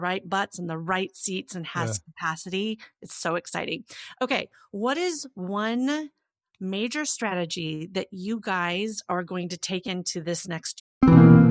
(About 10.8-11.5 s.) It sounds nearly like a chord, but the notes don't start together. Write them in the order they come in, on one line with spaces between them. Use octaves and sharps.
C4 E3 B2 A#3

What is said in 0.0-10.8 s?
right butts and the right seats and has yeah. capacity. It's so exciting. Okay. What is one major strategy that you guys are going to take into this next